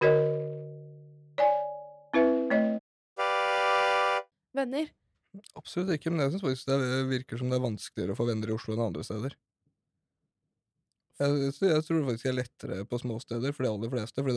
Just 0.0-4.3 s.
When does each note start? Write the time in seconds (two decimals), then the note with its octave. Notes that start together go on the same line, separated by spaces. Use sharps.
0.01 D3 F#4 A#4 C#5 D#5
1.38 C#5 D5 G#5
2.14 C4 E4 B4 E5
2.50 A3 C#5 D#5
3.18 G4 B4 D5 F5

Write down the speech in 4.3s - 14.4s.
venner. Absolutt ikke, men jeg syns faktisk det virker som det er vanskeligere å få venner i Oslo enn andre steder. Jeg, jeg tror det faktisk er lettere på små steder for de aller fleste, fordi